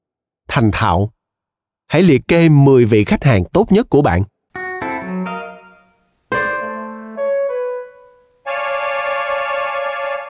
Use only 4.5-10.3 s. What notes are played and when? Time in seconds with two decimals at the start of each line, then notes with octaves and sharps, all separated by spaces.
4.56 F#4
4.82 C4 E4 A4
5.02 F#3
5.26 A#4 D#5 F5
6.32 C5 D5
6.61 A3
7.17 C#5
7.49 B4
8.46 C#5 D5 F5 G#5 A5 C#6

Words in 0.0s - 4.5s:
Thành thạo. Hãy liệt kê 10 vị khách hàng tốt nhất của bạn.